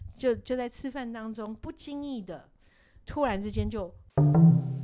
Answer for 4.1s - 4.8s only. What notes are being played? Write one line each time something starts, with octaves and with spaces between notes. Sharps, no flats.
D3
E3
C3